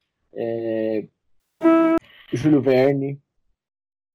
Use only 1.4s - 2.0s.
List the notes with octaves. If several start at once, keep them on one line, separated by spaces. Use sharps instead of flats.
E4